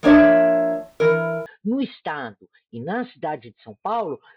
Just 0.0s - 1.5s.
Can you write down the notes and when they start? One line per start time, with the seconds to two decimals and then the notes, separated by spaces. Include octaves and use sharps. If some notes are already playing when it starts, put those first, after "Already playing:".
0.03 F3 A#3 D4 C#5 E5
1.00 E3 A#4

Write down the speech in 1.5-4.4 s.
no Estado e na cidade de São Paulo